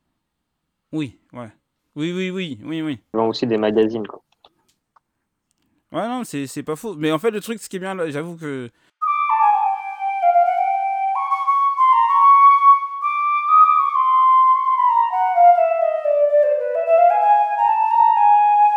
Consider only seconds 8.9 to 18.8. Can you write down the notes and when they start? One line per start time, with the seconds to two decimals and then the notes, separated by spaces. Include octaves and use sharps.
9.01 D#6
9.06 D6
9.29 A5
9.40 G#5
9.52 G5
9.64 G5
10.22 F5
10.33 F5
10.45 F#5
10.57 G5
11.15 C#6
11.30 C#6
11.47 C#6
11.77 C6
11.92 A#5
12.08 C#6
13.01 D6
13.48 D#6
13.64 D6
13.79 C#6
13.95 C6
14.55 C#6
14.66 C6
14.76 B5
14.87 A#5
15.11 F#5
15.35 F5
15.54 F5
15.57 E5
15.81 D#5
16.04 D5
16.28 D5
16.43 C5
16.58 B4
16.74 E5
16.85 E5
16.97 F5
17.10 G#5
17.21 G#5
17.57 A#5
17.67 A5
17.90 A#5
18.15 G#5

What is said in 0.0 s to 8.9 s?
Oui, ouais. Oui, oui, oui, oui, oui. Ils vendent aussi des magazines, quoi. Ouais, non, c'est c'est pas faux. Mais en fait, le truc, ce qui est bien j'avoue que